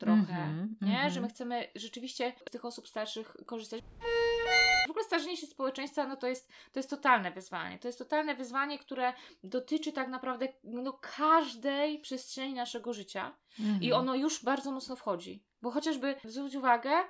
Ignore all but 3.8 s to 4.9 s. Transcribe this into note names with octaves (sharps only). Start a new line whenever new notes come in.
A#4
F#5 C7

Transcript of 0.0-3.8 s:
trochę, Mhm, nie? mhm. Że my chcemy rzeczywiście z tych osób starszych korzystać.